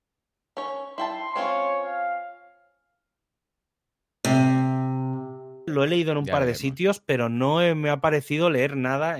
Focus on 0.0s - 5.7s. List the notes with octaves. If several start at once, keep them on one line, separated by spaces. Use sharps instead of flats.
C#4 C#5
E4 G5 A5 C6
C4 C#4 F4 C#5
F5
C3